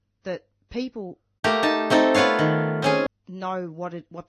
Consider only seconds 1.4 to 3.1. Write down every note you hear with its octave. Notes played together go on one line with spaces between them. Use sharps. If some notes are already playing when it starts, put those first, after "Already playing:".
A3 A#3 G4 A#5
D#4 A5
A3 C4 D#4 A4
B3 F4 B4 C#5 F5
D#3
C4 C#4 G#4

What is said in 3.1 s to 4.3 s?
know what it, what